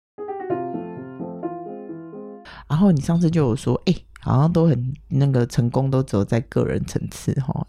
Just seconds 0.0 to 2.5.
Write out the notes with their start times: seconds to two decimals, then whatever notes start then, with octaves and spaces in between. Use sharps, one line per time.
0.18 G#4
0.28 G4
0.40 F#4
0.49 C3 F4
0.74 F3 A3 C4
0.96 C3
1.19 F3 A3 C4
1.42 E3 F4
1.66 G#3 C4
1.88 E3
2.12 G#3 C4